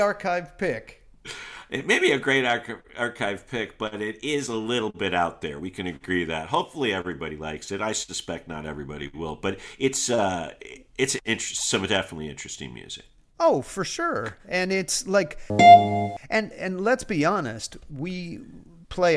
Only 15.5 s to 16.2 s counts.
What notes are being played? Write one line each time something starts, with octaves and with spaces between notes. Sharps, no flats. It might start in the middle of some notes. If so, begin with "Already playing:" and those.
Already playing: G#2
F5